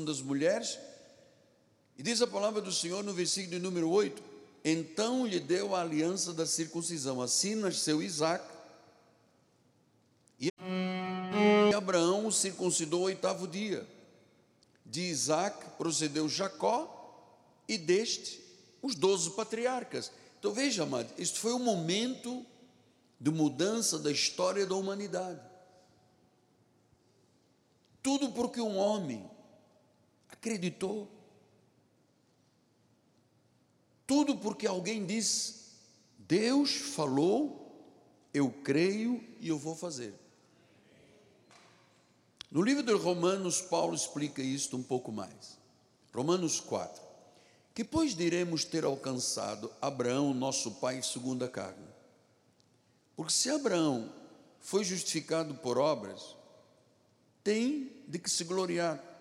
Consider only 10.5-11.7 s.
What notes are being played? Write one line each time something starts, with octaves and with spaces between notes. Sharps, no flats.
F#3
G#3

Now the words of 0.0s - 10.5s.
das mulheres. E diz a palavra do Senhor no versículo número 8: Então lhe deu a aliança da circuncisão, assim nasceu Isaac, e